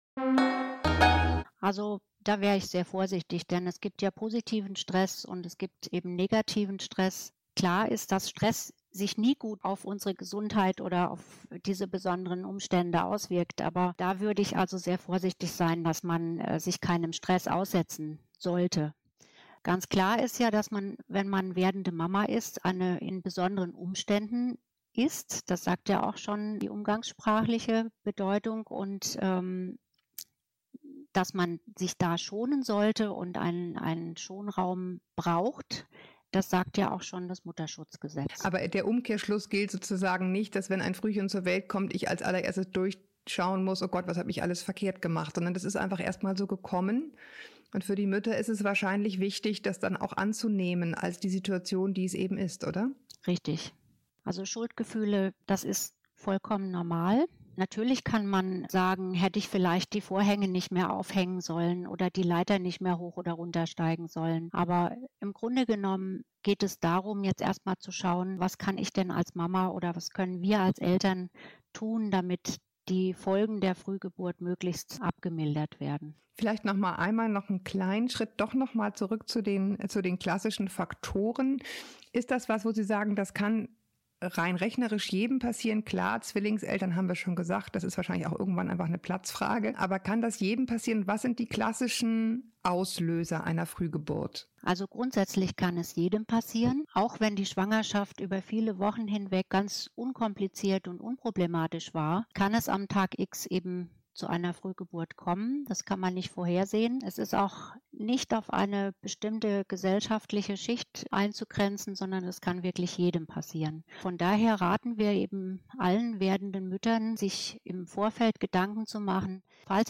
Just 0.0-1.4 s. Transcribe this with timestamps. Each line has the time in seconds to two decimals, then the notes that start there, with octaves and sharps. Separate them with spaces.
0.17 C4
0.38 F#4
0.84 E2 D#4 A#4
1.01 D#4 F#5 G#5